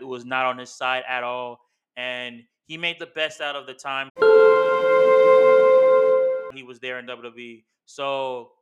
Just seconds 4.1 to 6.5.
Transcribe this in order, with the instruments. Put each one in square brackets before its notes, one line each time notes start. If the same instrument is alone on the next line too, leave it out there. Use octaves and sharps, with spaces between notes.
[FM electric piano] A4 F6 [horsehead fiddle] C5